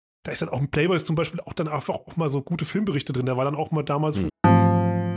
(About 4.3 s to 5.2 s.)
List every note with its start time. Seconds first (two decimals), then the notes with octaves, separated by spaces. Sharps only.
4.44 G#2 E3 F3 A3 C4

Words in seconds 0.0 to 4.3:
da ist dann auch ein Playboy ist zum Beispiel auch dann einfach auch mal so gute Filmberichte drin. Da war dann auch mal damals von Mhm.